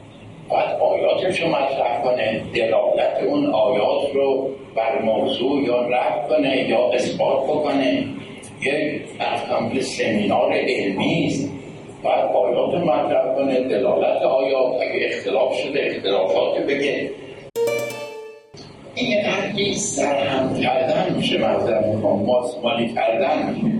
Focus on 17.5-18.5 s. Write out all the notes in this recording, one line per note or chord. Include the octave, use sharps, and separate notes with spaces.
A#4
D5
D5
A4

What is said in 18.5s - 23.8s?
این قدری سرهم کردن میشه منظر می‌خوام ماسمالی کردن